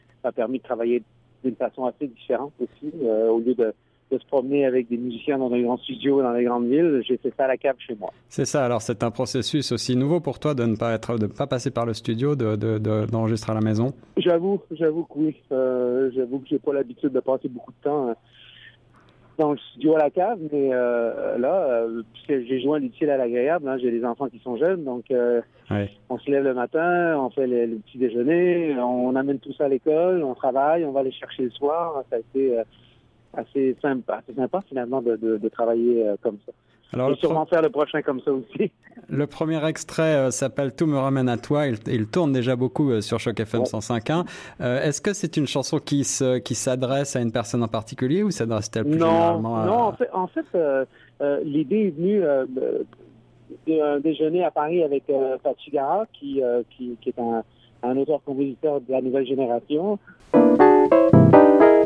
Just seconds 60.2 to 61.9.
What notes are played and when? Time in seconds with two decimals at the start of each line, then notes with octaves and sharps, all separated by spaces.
60.34 A#3 B3 D4 E4 B4
60.59 D4 F#4 G#4 A5
60.92 E4 C5 C#5
61.13 G#2 C3 E3 A#3 E4
61.33 D4 D#4 G4 B4
61.60 E4 G#4 A#4 D#5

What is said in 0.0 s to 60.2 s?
m'a permis de travailler d'une façon assez différente aussi. Euh, au lieu de, de, se promener avec des musiciens dans des grands studios, dans les grandes villes, j'ai fait ça à la cave chez moi. C'est ça. Alors c'est un processus aussi nouveau pour toi de ne pas être, de pas passer par le studio, de d'enregistrer de, à la maison? J'avoue, j'avoue que oui. Euh, j'avoue que j'ai pas l'habitude de passer beaucoup de temps. Dans le studio à la cave, mais euh, là, euh, j'ai joint l'utile à l'agréable. Hein, j'ai des enfants qui sont jeunes, donc euh, on se lève le matin, on fait le, petit déjeuner, on amène tout ça à l'école, on travaille, on va les chercher le soir. Ça a été euh, assez sympa, assez sympa finalement de, de, de travailler euh, comme ça. Alors, Et sûrement faire le prochain comme ça aussi. Le premier extrait euh, s'appelle Tout me ramène à toi. Il, il tourne déjà beaucoup euh, sur Choc FM 105.1. Euh, Est-ce que c'est une chanson qui se, qui s'adresse à une personne en particulier ou s'adresse-t-elle plus non, généralement à... Non, en fait, en fait l'idée est venue d'un déjeuner à Paris avec euh, Gara, qui, qui, qui, est un, un auteur-compositeur de la nouvelle génération.